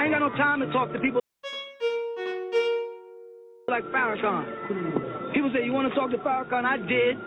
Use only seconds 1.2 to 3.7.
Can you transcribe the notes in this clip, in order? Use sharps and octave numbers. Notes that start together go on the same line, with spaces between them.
C#5
A#4
F#4
A#4